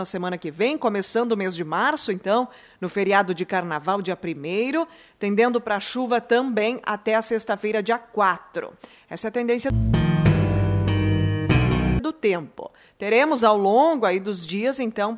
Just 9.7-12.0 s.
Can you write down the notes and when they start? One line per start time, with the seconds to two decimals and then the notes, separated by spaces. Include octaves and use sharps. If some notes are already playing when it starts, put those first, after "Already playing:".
Already playing: A#1 A2
9.94 D#3 F3
10.25 G#1 G2 D3 E3
10.87 D#3
11.49 B1 B2 D3
11.71 D#3